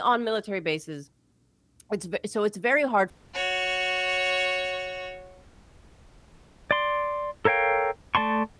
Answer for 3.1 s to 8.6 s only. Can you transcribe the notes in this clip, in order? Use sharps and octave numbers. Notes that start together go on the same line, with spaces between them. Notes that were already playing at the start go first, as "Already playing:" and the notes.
F#4 C#5
D5 C6
A4 A#4 C#5 F5 G5
A3 D5 A5 C6 C#6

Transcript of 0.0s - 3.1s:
on military bases it's so it's very hard